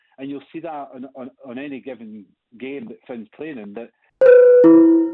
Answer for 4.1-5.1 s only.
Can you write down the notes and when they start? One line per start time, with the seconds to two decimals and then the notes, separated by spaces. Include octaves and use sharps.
4.21 C5
4.26 B4
4.64 E4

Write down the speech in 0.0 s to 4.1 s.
and you'll see that on, on, on any given game that Finn's playing in, that